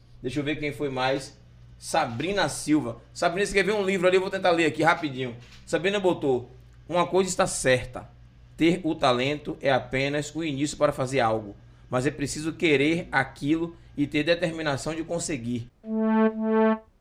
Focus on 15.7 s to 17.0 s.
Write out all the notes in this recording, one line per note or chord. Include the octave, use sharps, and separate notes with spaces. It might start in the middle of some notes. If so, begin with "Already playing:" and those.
A3
A3